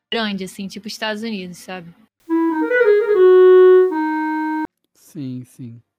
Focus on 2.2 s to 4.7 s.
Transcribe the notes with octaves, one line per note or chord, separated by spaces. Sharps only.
E4
D#4
A#4
B4
A#4
G#4
A#4
G#4
F#4
D#4